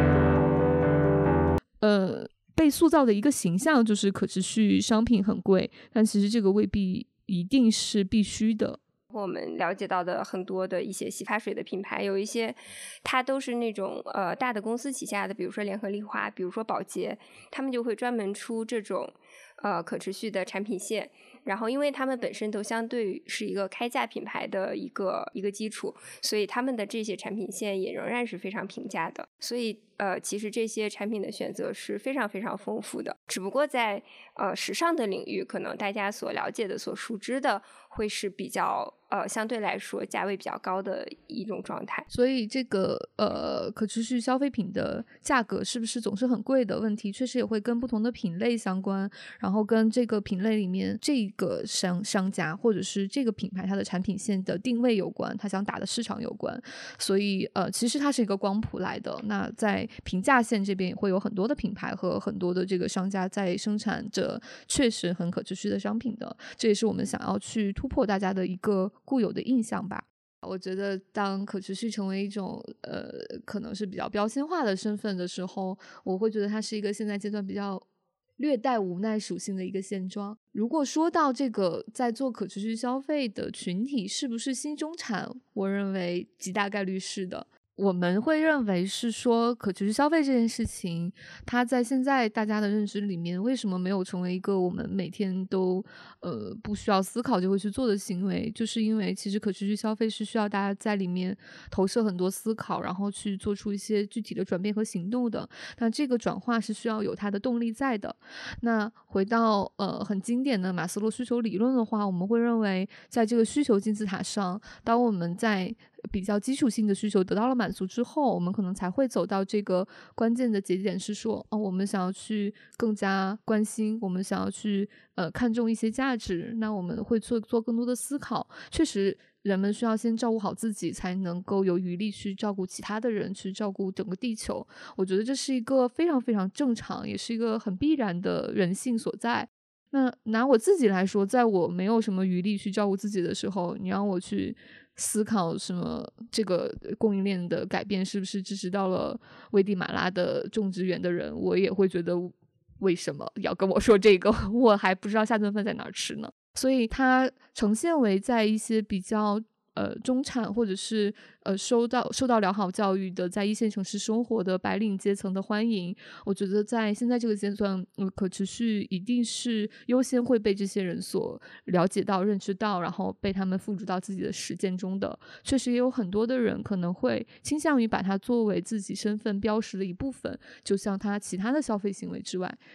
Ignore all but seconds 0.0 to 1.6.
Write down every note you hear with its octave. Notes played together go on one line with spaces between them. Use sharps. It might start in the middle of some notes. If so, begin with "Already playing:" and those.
Already playing: E2 D3 B3
G3
E2
B3
D3
G3
E2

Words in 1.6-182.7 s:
呃被塑造的一个形象，就是可持续商品很贵，但其实这个未必一定是必须的。我们了解到的很多的一些洗发水的品牌，有一些它都是那种呃大的公司旗下的，比如说联合利华，比如说宝洁，他们就会专门出这种呃可持续的产品线。然后，因为他们本身都相对是一个开价品牌的一个一个基础，所以他们的这些产品线也仍然是非常平价的。所以，呃，其实这些产品的选择是非常非常丰富的。只不过在呃时尚的领域，可能大家所了解的、所熟知的会是比较呃相对来说价位比较高的一种状态。所以，这个呃可持续消费品的价格是不是总是很贵的问题，确实也会跟不同的品类相关，然后跟这个品类里面这。个商商家或者是这个品牌，它的产品线的定位有关，它想打的市场有关，所以呃，其实它是一个光谱来的。那在平价线这边，也会有很多的品牌和很多的这个商家在生产着确实很可持续的商品的。这也是我们想要去突破大家的一个固有的印象吧。我觉得，当可持续成为一种呃，可能是比较标签化的身份的时候，我会觉得它是一个现在阶段比较略带无奈属性的一个现状。如果说到这个在做可持续消费的群体是不是新中产，我认为极大概率是的。我们会认为是说可持续消费这件事情，它在现在大家的认知里面，为什么没有成为一个我们每天都呃不需要思考就会去做的行为？就是因为其实可持续消费是需要大家在里面投射很多思考，然后去做出一些具体的转变和行动的。那这个转化是需要有它的动力在的。那回到呃很经典的马斯洛需求理论的话，我们会认为在这个需求金字塔上，当我们在比较基础性的需求得到了满足之后，我们可能才会走到这个关键的节点，是说，哦，我们想要去更加关心，我们想要去呃看重一些价值，那我们会做做更多的思考。确实，人们需要先照顾好自己，才能够有余力去照顾其他的人，去照顾整个地球。我觉得这是一个非常非常正常，也是一个很必然的人性所在。那拿我自己来说，在我没有什么余力去照顾自己的时候，你让我去。思考什么？这个供应链的改变是不是支持到了危地马拉的种植园的人？我也会觉得，为什么要跟我说这个？我还不知道下顿饭在哪儿吃呢。所以它呈现为在一些比较。呃，中产或者是呃，受到受到良好教育的，在一线城市生活的白领阶层的欢迎，我觉得在现在这个阶段，可持续一定是优先会被这些人所了解到、认知到，然后被他们付诸到自己的实践中的。确实也有很多的人可能会倾向于把它作为自己身份标识的一部分，就像他其他的消费行为之外，